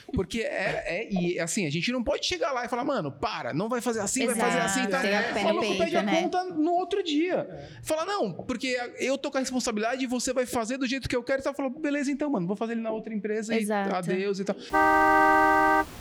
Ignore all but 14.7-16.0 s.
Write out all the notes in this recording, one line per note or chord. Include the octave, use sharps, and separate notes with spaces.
D#4 G4